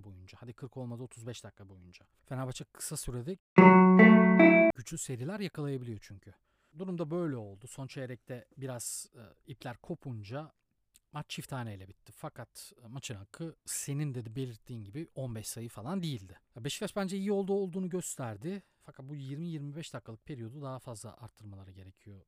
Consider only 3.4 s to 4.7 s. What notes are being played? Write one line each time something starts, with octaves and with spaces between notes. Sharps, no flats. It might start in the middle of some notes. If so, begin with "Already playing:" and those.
F#3
A3
E4